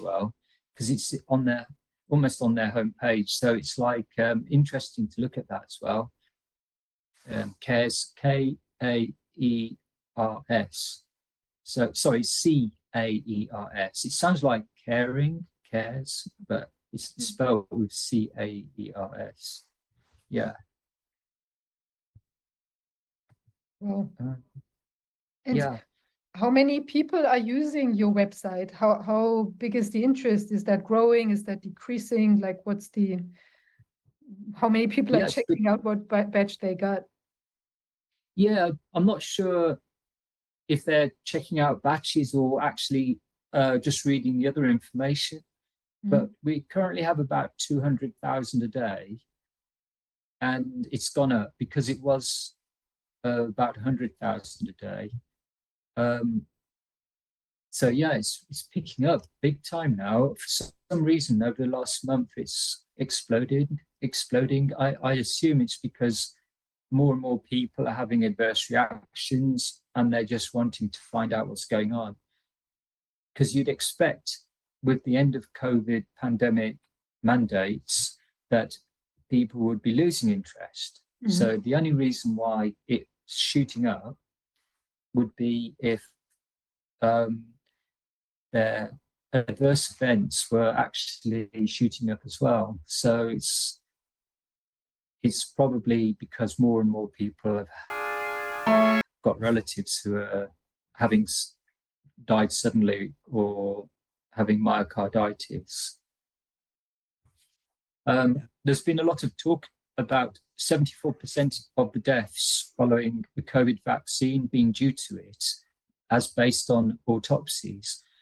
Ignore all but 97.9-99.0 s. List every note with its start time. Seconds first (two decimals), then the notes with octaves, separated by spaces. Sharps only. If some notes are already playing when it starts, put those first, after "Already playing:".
Already playing: D4 F4 G#4
98.66 A3 F4 G#4 C#5 E5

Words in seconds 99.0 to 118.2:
got relatives who are having died suddenly or having myocarditis. Um, there's been a lot of talk about 74% of the deaths following the COVID vaccine being due to it, as based on autopsies.